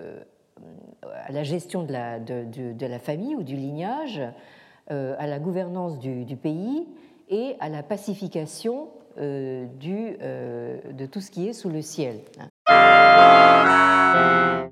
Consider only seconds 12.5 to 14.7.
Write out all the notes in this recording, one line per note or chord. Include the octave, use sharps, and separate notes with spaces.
F2 D3 G3 D#5 F5
C3 F3 A3 C#4 E4
F#2 C#3 F#3 E5 F#5
E2 C3 F3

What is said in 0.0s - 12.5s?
la gestion de la, famille ou du lignage, à la gouvernance du pays et à la pacification euh, euh, de tout ce qui est sous le ciel.